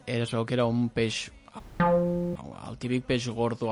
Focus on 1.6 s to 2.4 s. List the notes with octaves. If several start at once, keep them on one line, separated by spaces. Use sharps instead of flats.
F3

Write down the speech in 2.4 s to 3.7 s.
el típic peix gordo